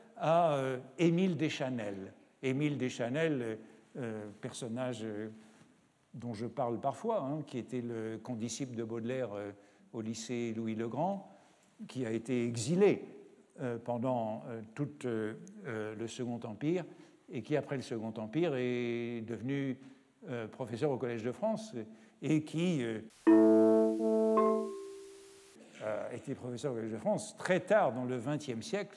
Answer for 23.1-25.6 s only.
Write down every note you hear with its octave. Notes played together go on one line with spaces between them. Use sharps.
A3 E4
A3
G4